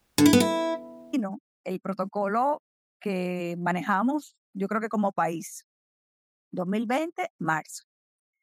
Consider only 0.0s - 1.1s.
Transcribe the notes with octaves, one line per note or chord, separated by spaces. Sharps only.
D3
E4
B3
E4